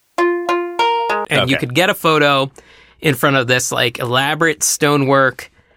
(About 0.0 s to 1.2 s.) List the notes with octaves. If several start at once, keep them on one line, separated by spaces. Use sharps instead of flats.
F4
F4
A#4
G#3